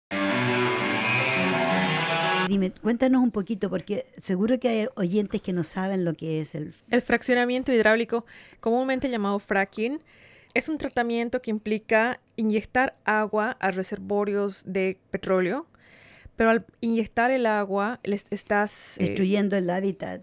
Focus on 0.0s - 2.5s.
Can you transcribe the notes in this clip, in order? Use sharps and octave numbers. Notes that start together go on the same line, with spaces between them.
G2
B2
B2
A2
G2
A2
B2
C3
F#2
E2
F#2
D#3
E3
E3
F#3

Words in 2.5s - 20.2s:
Dime, cuéntanos un poquito, porque seguro que hay oyentes que no saben lo que es el... El fraccionamiento hidráulico, comúnmente llamado fracking, es un tratamiento que implica inyectar agua a reservorios de petróleo, pero al inyectar el agua les estás eh, Destruyendo el hábitat.